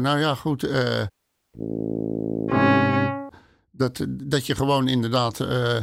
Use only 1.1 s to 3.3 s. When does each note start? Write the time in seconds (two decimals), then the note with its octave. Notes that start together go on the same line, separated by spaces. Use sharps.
1.56 A1
2.51 G#2 C3 C#4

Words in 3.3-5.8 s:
dat, dat je gewoon inderdaad,